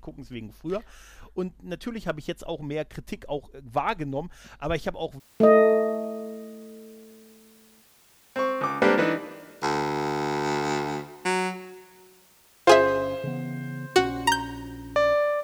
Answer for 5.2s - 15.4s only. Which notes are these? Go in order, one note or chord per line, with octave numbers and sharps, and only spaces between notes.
A3 D#5
C4 C#6
C#2 D6
G3 A#3 C4 D4 G4 B4
E3 D4 D#4 B4
D2
F#3
G1 C#4 F4 G#4 C5 E5
C#3 E3 B3
A#1 C#4 F#4
A#5 G6
D5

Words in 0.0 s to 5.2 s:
gucken es wegen früher. Und natürlich habe ich jetzt auch mehr Kritik auch äh, wahrgenommen, aber ich habe auch